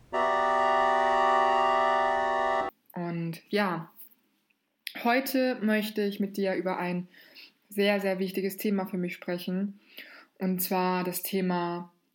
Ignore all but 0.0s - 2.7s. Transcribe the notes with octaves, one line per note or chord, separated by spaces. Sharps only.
B3 F#4 G4 D5 E5 A#5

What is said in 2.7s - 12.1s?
Und ja, heute möchte ich mit dir über ein sehr, sehr wichtiges Thema für mich sprechen. Und zwar das Thema